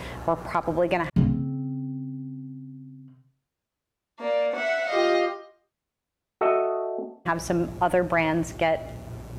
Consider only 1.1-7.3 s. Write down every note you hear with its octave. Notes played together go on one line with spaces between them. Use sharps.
C#3 C4
A#3 D5
E5 F#5
F4 G4 D#5 F5
F#4 A4 D#5 E5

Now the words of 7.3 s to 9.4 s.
have some other brands get